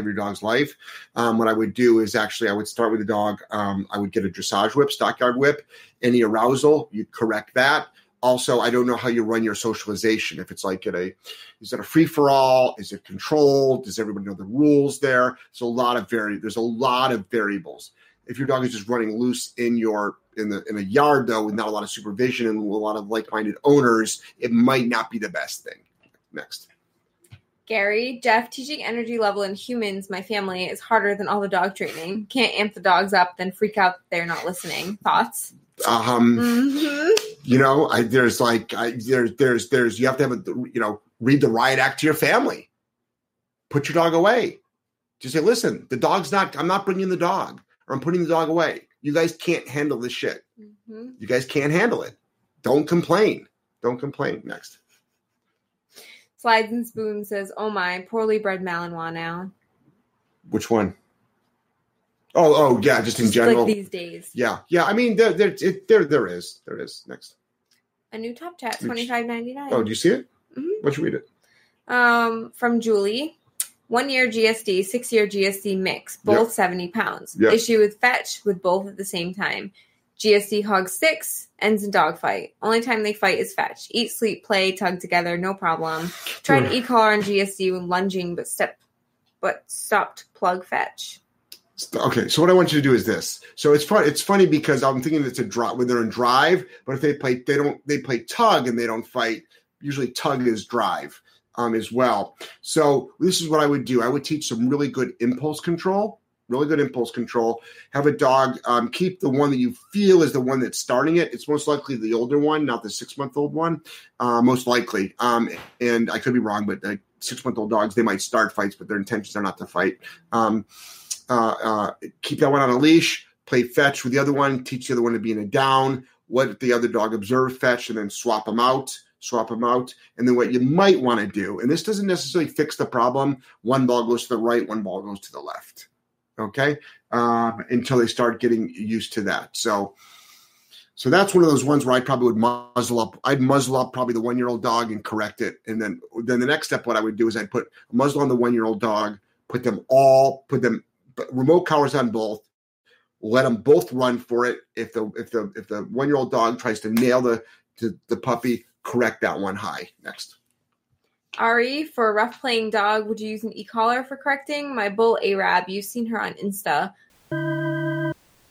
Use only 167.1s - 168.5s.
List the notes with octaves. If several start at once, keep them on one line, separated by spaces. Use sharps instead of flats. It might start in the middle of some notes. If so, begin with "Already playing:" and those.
D3 E4 D#5 B5 G6